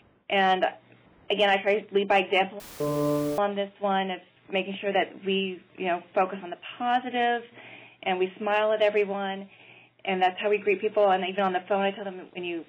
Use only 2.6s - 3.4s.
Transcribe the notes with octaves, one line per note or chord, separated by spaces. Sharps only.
D3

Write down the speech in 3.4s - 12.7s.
on this one of making sure that we, you know, focus on the positive and we smile at everyone and that's how we greet people. And even on the phone, I tell them when you,